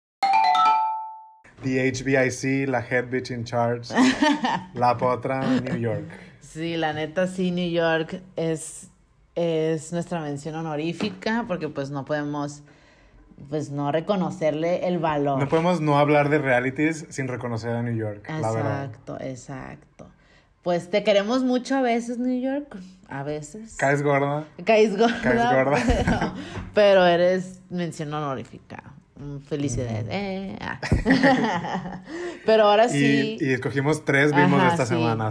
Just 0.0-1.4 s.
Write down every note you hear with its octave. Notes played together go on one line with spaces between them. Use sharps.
G5
A5
F#5
E6
A5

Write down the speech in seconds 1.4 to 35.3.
The HBIC, la head bitch in charge. la potra New York. Sí, la neta sí, New York es, es nuestra mención honorífica porque pues no podemos pues no reconocerle el valor. No podemos no hablar de realities sin reconocer a New York, la verdad. exacto, exacto. Pues te queremos mucho a veces, New York. A veces. Caes gorda. Caes gorda. Caes gorda. Pero, pero eres mención honorífica. Mm, Felicidades. Eh, ah. pero ahora sí. Y, y escogimos tres vimos Ajá, esta sí, semana.